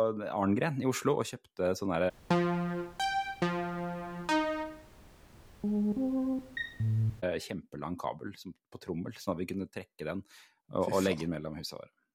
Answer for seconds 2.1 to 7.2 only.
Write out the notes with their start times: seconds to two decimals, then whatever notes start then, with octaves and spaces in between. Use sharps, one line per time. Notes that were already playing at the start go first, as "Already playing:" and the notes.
2.30 F3
3.00 G5
3.42 F3
4.29 D#4
5.64 G#3
5.96 C4
6.57 A#6
6.80 A2